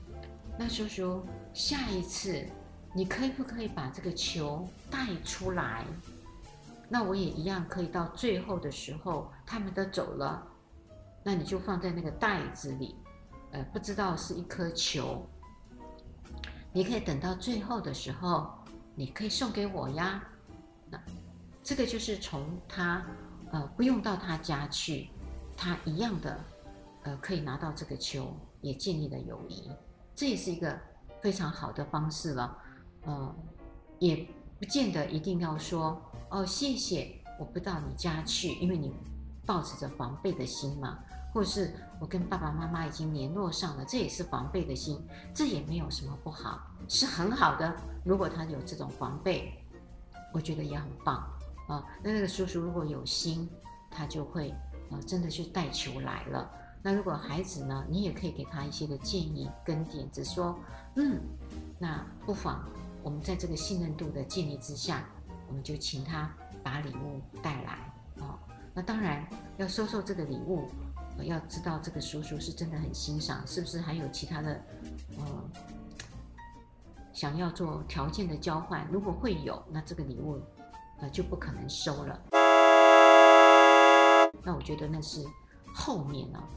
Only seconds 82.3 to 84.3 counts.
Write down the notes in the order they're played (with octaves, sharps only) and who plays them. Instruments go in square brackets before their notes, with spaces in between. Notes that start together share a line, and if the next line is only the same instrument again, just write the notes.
[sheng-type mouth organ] E4 G#4 C#5 E5 F5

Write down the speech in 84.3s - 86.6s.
那我觉得那是后面呢，